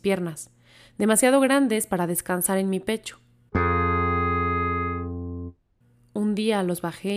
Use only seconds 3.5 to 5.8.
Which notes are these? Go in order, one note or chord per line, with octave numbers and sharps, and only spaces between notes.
F2 G#4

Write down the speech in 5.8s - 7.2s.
Un día los bajé